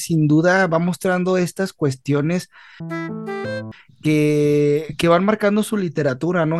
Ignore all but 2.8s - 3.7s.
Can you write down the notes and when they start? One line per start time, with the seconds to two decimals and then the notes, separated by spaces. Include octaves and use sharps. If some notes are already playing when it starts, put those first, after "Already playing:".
Already playing: E3
2.90 E4
3.09 A3
3.26 G4
3.44 A2 C5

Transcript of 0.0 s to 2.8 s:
sin duda va mostrando estas cuestiones